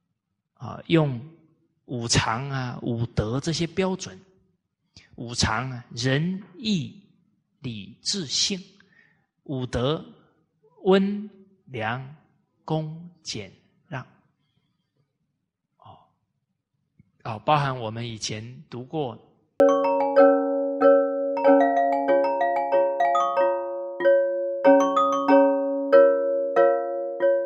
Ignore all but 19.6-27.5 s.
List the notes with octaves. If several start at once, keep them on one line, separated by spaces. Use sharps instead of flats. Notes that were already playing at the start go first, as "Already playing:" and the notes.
Already playing: C#4 A#4 C#5
C#6
A#5
G#5
C#4 A#4 C#5
C#4 A#4 C#5
A#5
C#4 A#4 C#5 G#5
F5
F5
G#5
F4 G#4 C#5 G#5
A#5
F5
G#5
F4 G#4 C#5 A#5
F5
G#5
D#6
C#6
F4 C#5 A#5
F4 C#5
C#4 G#4 C#5 A#5
C#6
D#6
C#6
C#4 G#4 C#5 A#5
F4 A#4 C#5
F4 A#4 C#5 F5
F4 C#5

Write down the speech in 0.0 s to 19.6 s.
啊，用五常啊、五德这些标准，五常啊，仁义礼智信；五德，温良恭俭让。哦，哦，包含我们以前读过